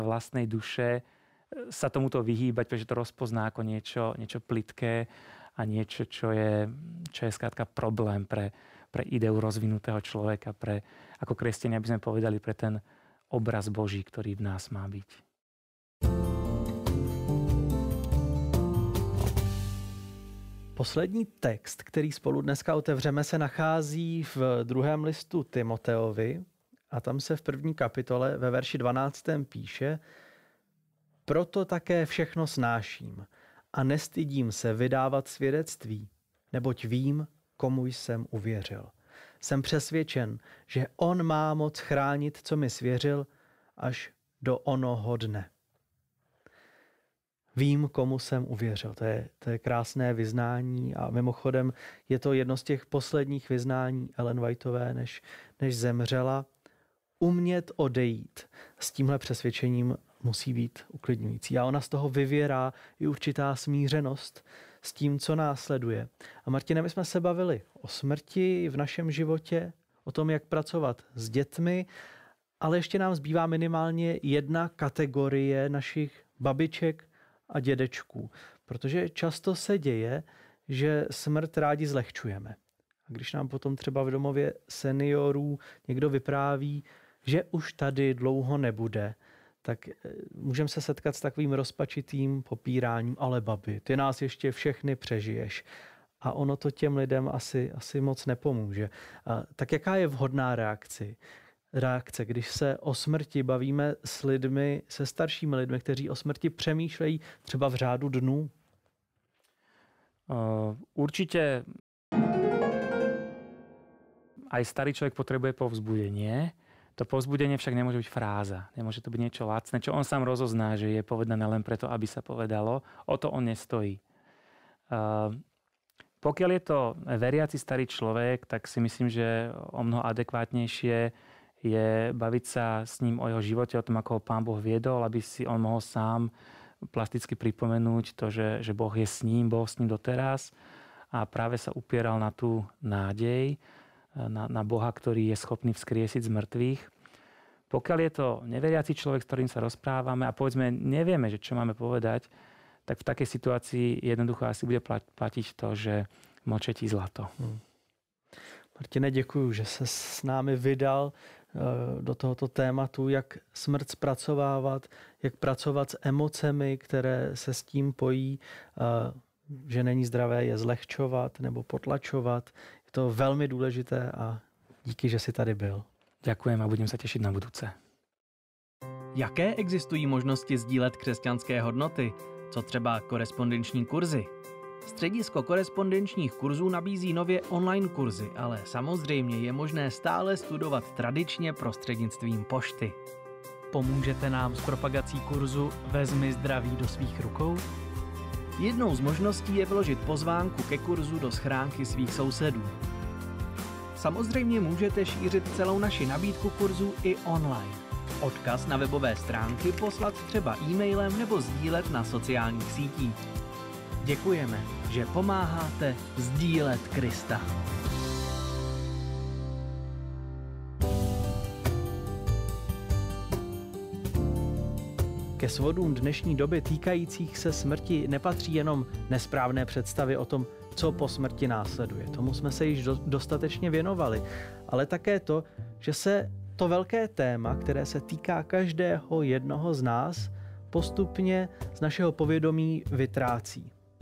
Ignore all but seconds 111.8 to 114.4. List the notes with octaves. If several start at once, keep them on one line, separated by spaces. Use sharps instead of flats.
D#2 C#3 F3 A#3 D#4
F4
F#4
G#4
A#4
C#5
C5
C5
A#4
C5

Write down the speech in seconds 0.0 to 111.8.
vlastnej duše sa tomuto vyhýbať, pretože to rozpozná ako niečo, niečo plitké a niečo, čo je, čo je skrátka problém pre, pre ideu rozvinutého človeka, pre, ako kresťania by sme povedali, pre ten obraz Boží, ktorý v nás má byť. Poslední text, který spolu dneska otevřeme, se nachází v druhém listu Timoteovi a tam se v první kapitole ve verši 12. píše, proto také všechno snáším a nestydím se vydávat svědectví, neboť vím, komu jsem uvěřil. Jsem přesvědčen, že on má moc chránit, co mi svěřil, až do onoho dne. Vím, komu jsem uvěřil. To je, to je krásné vyznání a mimochodem je to jedno z těch posledních vyznání Ellen Whiteové, než, než zemřela. Umět odejít s tímhle přesvědčením musí být uklidňující. A ona z toho vyvěrá i určitá smířenost s tím, co následuje. A Martine, my jsme se bavili o smrti v našem životě, o tom, jak pracovat s dětmi, ale ještě nám zbývá minimálně jedna kategorie našich babiček a dědečků, protože často se děje, že smrt rádi zlehčujeme. A když nám potom třeba v domově seniorů někdo vypráví, že už tady dlouho nebude, tak eh, můžeme se setkat s takovým rozpačitým popíráním, ale babi, ty nás ještě všechny přežiješ. A ono to těm lidem asi, asi moc nepomůže. A, tak jaká je vhodná reakce? Reakce, když se o smrti bavíme s lidmi, se staršími lidmi, kteří o smrti přemýšlejí třeba v řádu dnů? Uh, určite